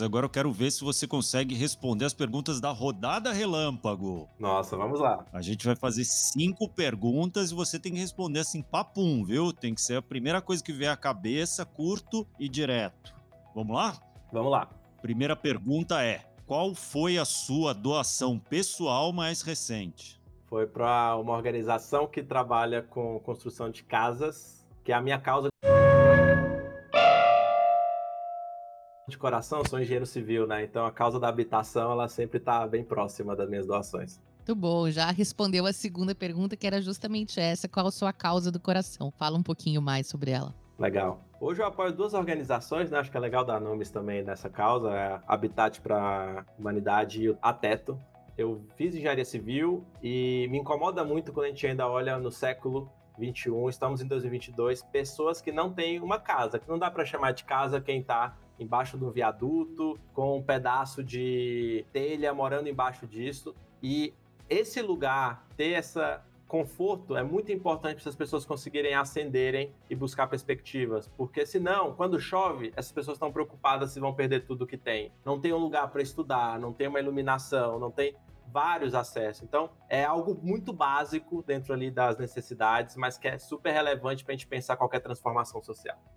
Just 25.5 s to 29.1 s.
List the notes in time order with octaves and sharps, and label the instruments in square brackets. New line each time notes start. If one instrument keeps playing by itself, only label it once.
[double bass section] G1 E2 C#3 [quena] C#5
[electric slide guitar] D5 E5 F5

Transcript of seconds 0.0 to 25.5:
Agora eu quero ver se você consegue responder as perguntas da rodada relâmpago. Nossa, vamos lá. A gente vai fazer cinco perguntas e você tem que responder assim, papum, viu? Tem que ser a primeira coisa que vier à cabeça, curto e direto. Vamos lá? Vamos lá. Primeira pergunta é: qual foi a sua doação pessoal mais recente? Foi para uma organização que trabalha com construção de casas, que é a minha causa